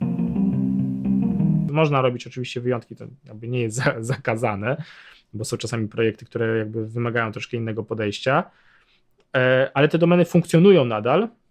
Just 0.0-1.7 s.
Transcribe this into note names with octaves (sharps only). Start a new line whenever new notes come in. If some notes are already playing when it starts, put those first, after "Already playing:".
C3 F3 A#3
F3 A#3
C2
G3 C4
C3 G3 C4
C3
C2 G3 C4
F3 A#3
C2
D#3 G3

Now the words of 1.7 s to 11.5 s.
Można robić oczywiście wyjątki, to jakby nie jest za, zakazane, bo są czasami projekty, które jakby wymagają troszkę innego podejścia, e, ale te domeny funkcjonują nadal,